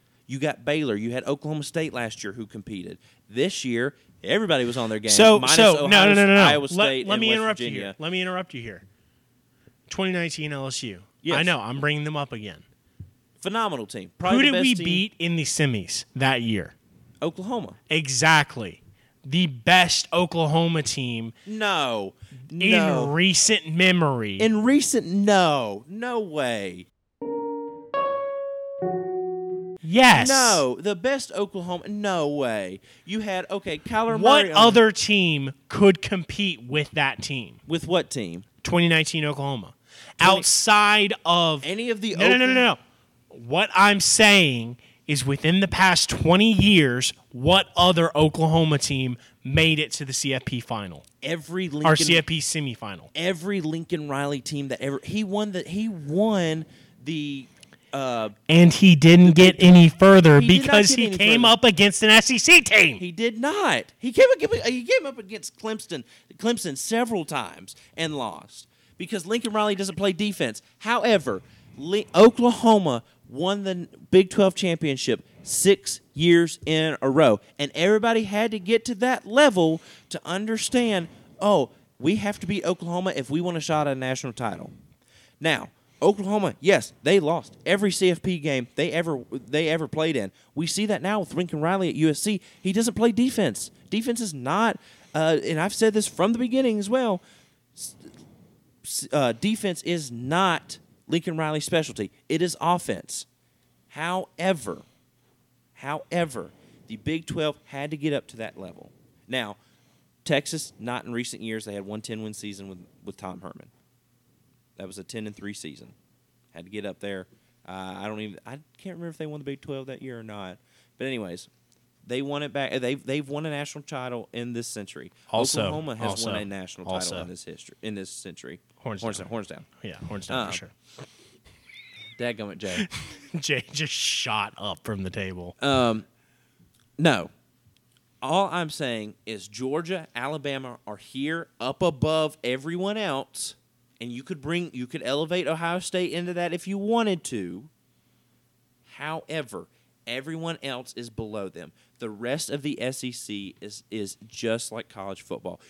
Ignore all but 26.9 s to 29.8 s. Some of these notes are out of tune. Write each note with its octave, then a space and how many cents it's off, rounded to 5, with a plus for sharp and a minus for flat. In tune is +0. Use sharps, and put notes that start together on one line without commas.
D4 -35 A#4 +0
C#5 +0 C#6 +0
F3 +0 F#4 +0